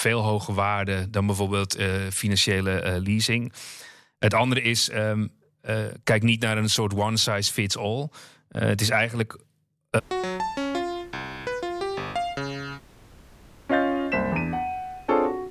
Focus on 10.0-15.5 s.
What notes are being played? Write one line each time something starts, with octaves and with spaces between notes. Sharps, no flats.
F#4
F#3
A5
C#4
F4
C2
B4
F4
G4
G1
F5
C#3
C#4 F4 D#5 F5 G6 A6
F#1 C2 C5 B6 E7
E2 D4 D#7
F#5
C4 D4 F4 G#4 A4 C#5
F#4